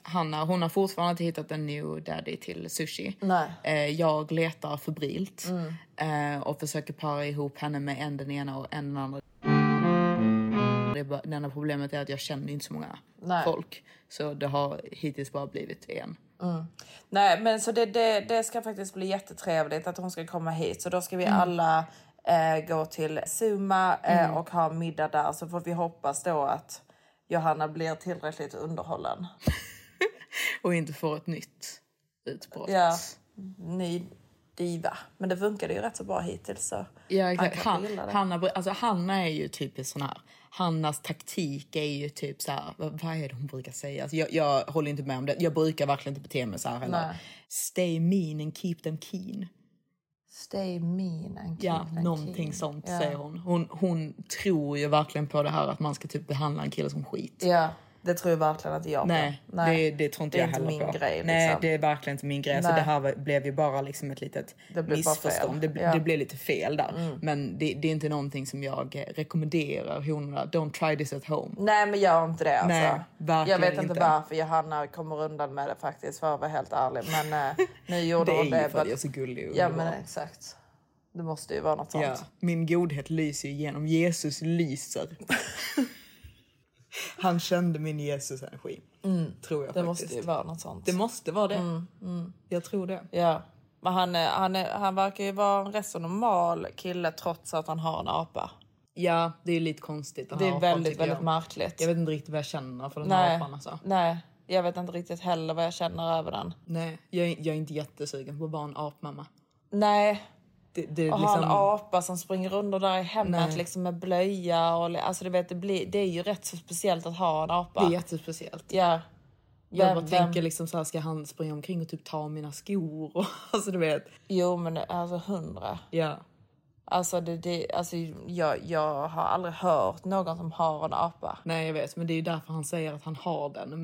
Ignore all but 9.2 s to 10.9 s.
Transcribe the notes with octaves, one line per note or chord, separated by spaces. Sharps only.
D3 A3 G4
F3
A2
B2 G#3